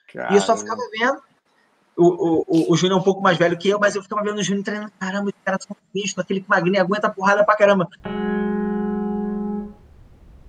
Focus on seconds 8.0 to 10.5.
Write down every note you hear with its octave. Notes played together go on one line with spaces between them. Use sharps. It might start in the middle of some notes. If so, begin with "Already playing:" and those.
F#3 G#3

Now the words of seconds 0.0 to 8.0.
Caramba. E eu só ficava vendo. o, o, o Júnior é um pouco mais velho que eu, mas eu ficava vendo o Júnior treinando, caramba, os caras são bicho, aquele magrinho aguenta porrada pra caramba.